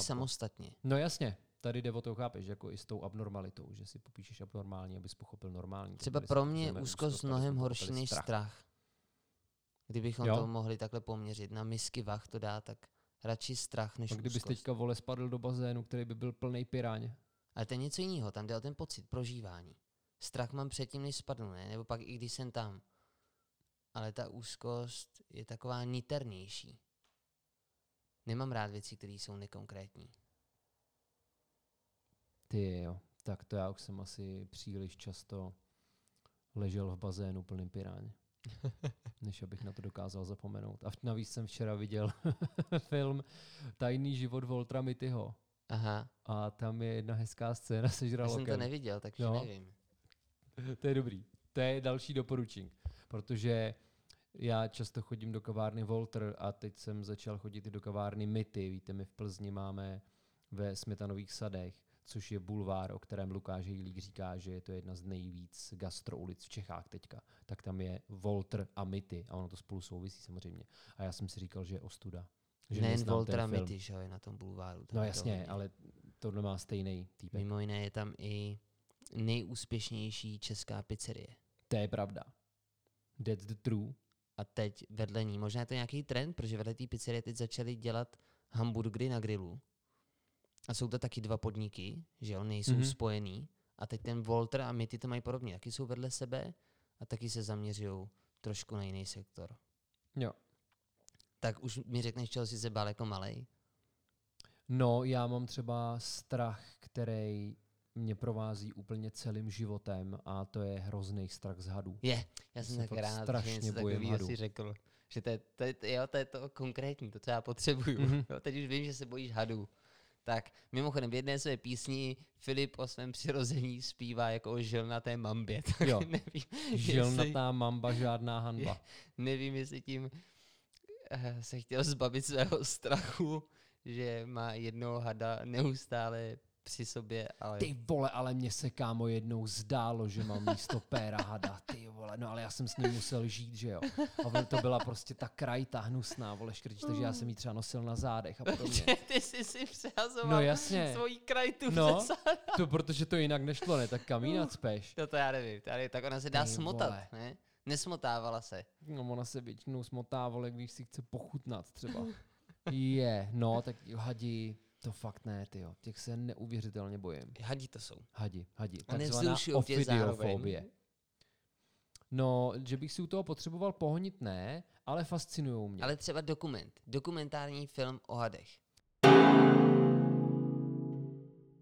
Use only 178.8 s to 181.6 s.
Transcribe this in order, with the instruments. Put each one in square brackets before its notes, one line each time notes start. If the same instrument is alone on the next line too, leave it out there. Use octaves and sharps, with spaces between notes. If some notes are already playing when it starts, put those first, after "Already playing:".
[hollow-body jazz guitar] C#3 E3 A3 B3 G4 G#4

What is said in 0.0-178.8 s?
samostatně. No jasně, tady jde o to, chápeš, jako i s tou abnormalitou, že si popíšeš abnormální, abys pochopil normální. Třeba pro mě úzkost abychom mnohem horší než strach. Kdybychom Jo? to mohli takhle poměřit, na misky vach to dá, tak radši strach než A kdybys úzkost. teďka vole spadl do bazénu, který by byl plný piráň. Ale to je něco jiného, tam jde o ten pocit, prožívání. Strach mám předtím, než spadnu, ne? Nebo pak i když jsem tam. Ale ta úzkost je taková niternější. Nemám rád věci, které jsou nekonkrétní. Ty jo, tak to já už jsem asi příliš často ležel v bazénu plným piráň. Než abych na to dokázal zapomenout. A navíc jsem včera viděl film Tajný život Voltra Mittyho. Aha, A tam je jedna hezká scéna se já jsem žralokem. to neviděl, takže Jo. nevím. To je dobrý. To je další doporučení. Protože já často chodím do kavárny Volter a teď jsem začal chodit i do kavárny Myty. Víte, my v Plzni máme ve Smetanových sadech, což je bulvár, o kterém Lukáš Hejlík říká, že je to jedna z nejvíc gastroulic v Čechách teďka. Tak tam je Volter a Myty a ono to spolu souvisí samozřejmě. A já jsem si říkal, že je ostuda. Že Nejen Voltra film. Mitty, že jo, je na tom bulváru. tam No to jasně, hodně. ale to má stejný týpek. Mimo jiné je tam i nejúspěšnější česká pizzerie. To je pravda. That's the true. A teď vedle ní, možná je to nějaký trend, protože vedle té pizzerie teď začali dělat hamburgery na grilu. A jsou to taky dva podniky, že jo, nejsou Mhm. mm-hmm. spojený. A teď ten Volter a Mitty to mají podobně. Taky jsou vedle sebe a taky se zaměřují trošku na jiný sektor. Jo. Tak už mi řekneš, čeho jsi se bál jako malej? No, já mám třeba strach, který mě provází úplně celým životem a to je hrozný strach z hadů. Je, já jsem se tak rád, že strašně něco bojím takového hadů. si řekl. Že to je, to, je, jo, to je to konkrétní, to, co já potřebuju. Mhm. Mm-hmm. Jo, teď už vím, že se bojíš hadů. Tak mimochodem v jedné své písni Filip o svém přirození zpívá jako o žilnaté mambě. Tak Jo. nevím, jestli, Žilnatá mamba, žádná hanba. nevím, jestli tím eh, se chtěl zbavit svého strachu, že má jednoho hada neustále při sobě, ale Ty vole, ale mně se kámo jednou zdálo, že mám místo péra hada. Ty vole, no ale já jsem s ním musel žít, že jo. A to byla prostě ta krajta hnusná, vole škrtič, takže já jsem ji třeba nosil na zádech a podobně. ty jsi si přehazoval No jasně. svojí krajtu No, přes to protože to jinak nešlo, ne, tak kam jinak speš? No to já nevím, to já nevím. tak ona se dá Ty smotat, vole. ne? Nesmotávala se. No ona se většinou smotá, vole, když si chce pochutnat třeba. Je, no, tak hadi, to fakt ne, ty jo. Těch se neuvěřitelně bojím. Hadi to jsou. Hadi, hadi. A nevzrušujou tě zároveň. No, že bych si u toho potřeboval pohonit, ne, ale fascinují mě. Ale třeba dokument, dokumentární film o hadech.